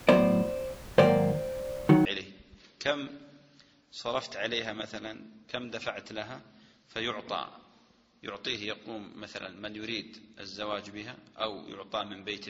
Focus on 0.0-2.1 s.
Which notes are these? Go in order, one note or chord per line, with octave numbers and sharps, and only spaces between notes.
A2 F#3 B3 C5 D5
G#2 D#3 F#3 A#3 C5 D5
D#3 F#3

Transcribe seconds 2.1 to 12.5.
إليه. كم صرفت عليها مثلا كم دفعت لها؟ فيعطى يعطيه يقوم مثلا من يريد الزواج بها أو يعطى من بيت